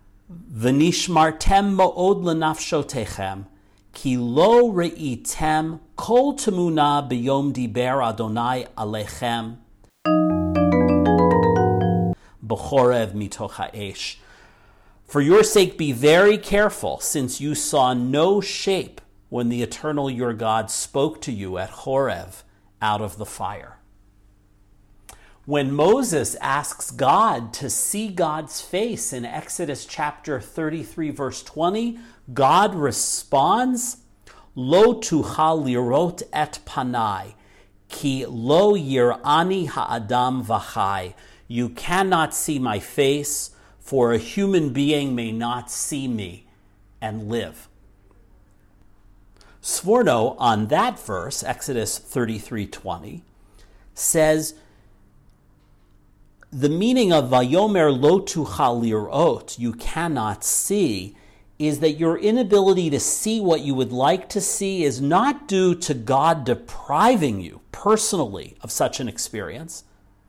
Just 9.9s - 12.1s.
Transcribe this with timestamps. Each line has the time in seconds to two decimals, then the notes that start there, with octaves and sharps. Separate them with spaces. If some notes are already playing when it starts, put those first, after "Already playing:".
10.05 F3 D#4 D#5
10.30 F2
10.55 F3 D4 D5
10.72 B3 B4
10.80 F2
10.88 D4 D5
11.06 F3 G#4 G#5
11.18 B4 B5
11.31 G#2 A#4 A#5
11.43 A#4 A#5
11.56 G#2 F#4 F#5
11.81 F3